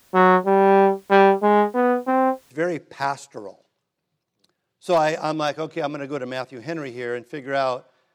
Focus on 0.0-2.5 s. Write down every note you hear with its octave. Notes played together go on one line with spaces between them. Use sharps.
F#3
G3
G3
G#3
B3
C4